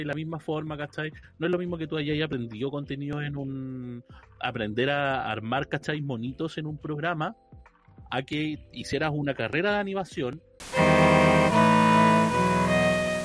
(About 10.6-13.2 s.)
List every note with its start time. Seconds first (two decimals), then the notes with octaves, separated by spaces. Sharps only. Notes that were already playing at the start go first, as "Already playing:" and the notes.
10.73 E2 D#3 G3 C5
11.52 A2 E3 A3 D#4 B4
12.30 E2 B2 F#3 B4
12.70 D#5